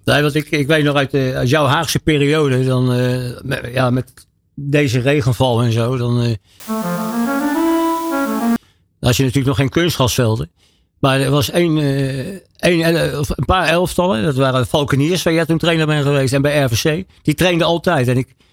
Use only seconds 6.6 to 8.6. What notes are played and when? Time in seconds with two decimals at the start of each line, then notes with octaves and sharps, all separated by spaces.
6.69 A3
6.83 F3
6.98 A3
7.12 A#3
7.26 C#4
7.41 D4
7.55 E4
8.12 C#4
8.26 A3
8.41 A#3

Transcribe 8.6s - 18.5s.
had je natuurlijk nog geen kunstgrasvelden. Maar er was één, één, of een paar elftallen, dat waren Valkeniers, waar jij toen trainer bent geweest, en bij RVC. Die trainden altijd. En ik,